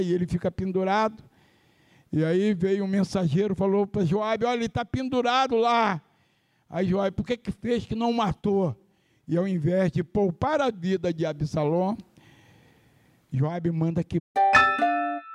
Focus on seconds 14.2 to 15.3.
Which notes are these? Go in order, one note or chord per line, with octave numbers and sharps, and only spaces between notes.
G4 D5 G5
E6 A6 D#7
D4 F5